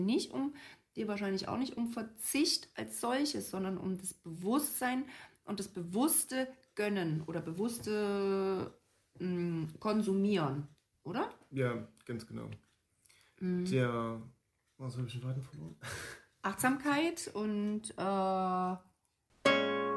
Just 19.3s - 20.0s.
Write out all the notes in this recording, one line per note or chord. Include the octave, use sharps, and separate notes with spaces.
A#2 G#3 C#4 C#5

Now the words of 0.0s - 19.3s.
nicht um, dir wahrscheinlich auch nicht um Verzicht als solches, sondern um das Bewusstsein und das bewusste Gönnen oder bewusste mh, hm, Konsumieren, oder? Ja, ganz genau. Mhm. Der, was habe ich den Faden verloren? Achtsamkeit und äh, mh,